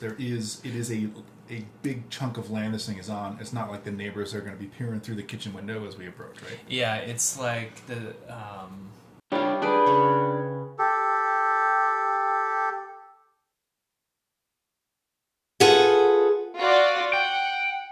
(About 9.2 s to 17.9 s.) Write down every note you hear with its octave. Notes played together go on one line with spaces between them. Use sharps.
G3 D4 F4 G4 C#5
D4 G#4 B4 G5
C#3 C#5 B5
G4 A4
F4 G#4 A4 B4 F#5
F4 F#4 D5
F#5 G5